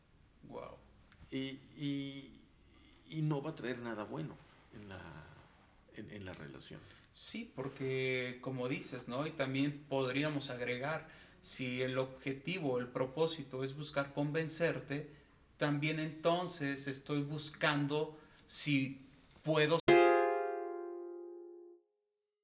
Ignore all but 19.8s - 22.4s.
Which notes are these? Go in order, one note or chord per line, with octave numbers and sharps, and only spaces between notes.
F4 G4 G#4 C5